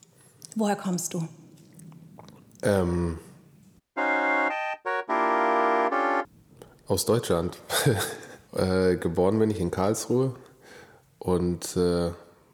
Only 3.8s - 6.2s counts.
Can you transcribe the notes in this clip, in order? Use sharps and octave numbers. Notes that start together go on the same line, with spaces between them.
C#4 D#4 F#4 C5 F5
D#5 G5 A5
F#4 A#4 C#5
A#3 D4 E4 F4 G4 A#4
C#4 D4 F4 G4 A4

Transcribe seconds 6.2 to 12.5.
aus Deutschland. äh, geboren bin ich in Karlsruhe und äh,